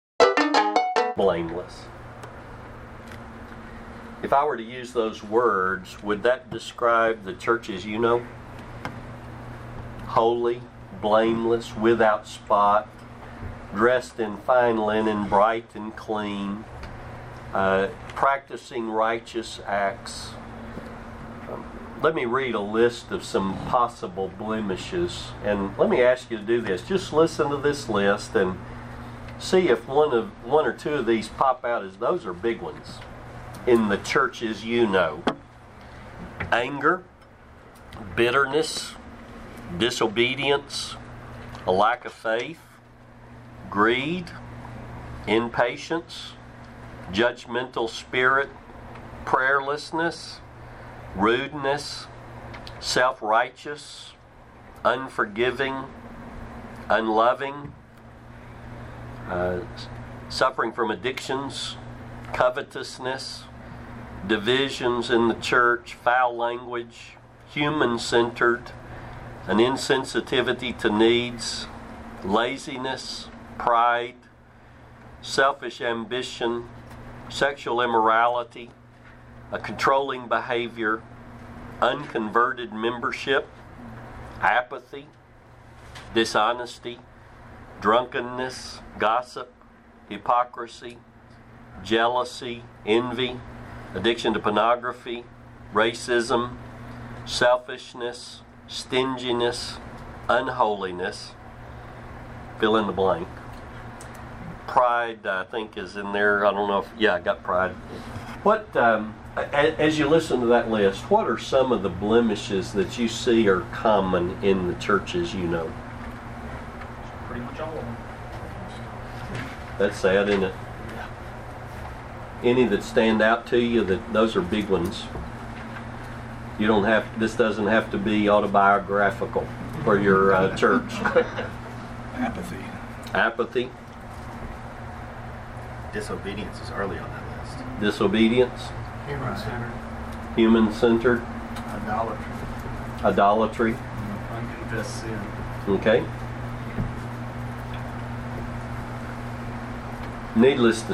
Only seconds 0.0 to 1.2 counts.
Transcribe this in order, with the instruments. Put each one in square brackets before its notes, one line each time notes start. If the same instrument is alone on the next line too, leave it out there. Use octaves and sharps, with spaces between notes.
[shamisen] G4 B4 E5
D4 D#4
G#3 D#4 G#4
F#5
A3 B3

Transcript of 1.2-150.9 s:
blameless. If I were to use those words, would that describe the church as you know? Holy, blameless, without spot, dressed in fine linen, bright and clean, uh, practicing righteous acts. Um, let me read a list of some possible blemishes, and let me ask you to do this. Just listen to this list and see if one of one or two of these pop out as those are big ones in the churches you know. Anger, bitterness, disobedience, a lack of faith, greed, impatience, judgmental spirit, prayerlessness, rudeness, self righteous, unforgiving, unloving, uh, suffering from addictions, covetousness, divisions in the church, foul language, human centered, an insensitivity to needs, laziness, pride, selfish ambition, sexual immorality, a controlling behavior, unconverted membership, apathy, dishonesty, drunkenness, gossip, hypocrisy, jealousy, envy, addiction to pornography, racism, selfishness, stinginess, unholiness. Fill in the blank. Pride, I think, is in there. I don't know if, yeah, I got pride. What, um, as you listen to that list, what are some of the blemishes that you see are common in the churches you know? Pretty much all of them. That's sad, isn't it? Any that stand out to you, that those are big ones. You don't have, this doesn't have to be autobiographical for your uh, church. Apathy. Apathy, Disobedience is early on that list. disobedience, Human centered, human centered, idolatry, idolatry. unconfessed sin. Okay? Needless to